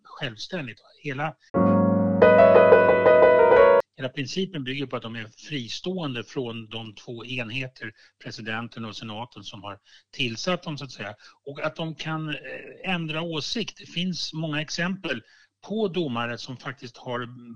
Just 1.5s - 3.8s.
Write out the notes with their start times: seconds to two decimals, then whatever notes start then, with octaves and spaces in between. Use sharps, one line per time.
1.54 G#2 F#3 A#3 C#4
2.22 B4 D#5
2.38 C#5 E5
2.55 B4 D#5
2.72 B4
2.89 B4
3.06 B4 D#5
3.22 B4
3.39 A#4
3.51 B4
3.56 A#4 C#5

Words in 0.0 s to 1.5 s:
självständigt. Hela,